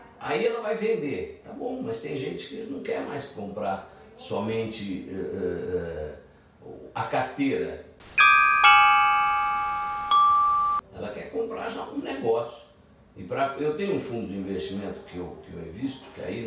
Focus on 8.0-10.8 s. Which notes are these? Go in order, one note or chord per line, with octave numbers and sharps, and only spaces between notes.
D6 D#6 G6 G#6 D7 D#7
G#5 D6 F6 C#7 E7 F#7
D6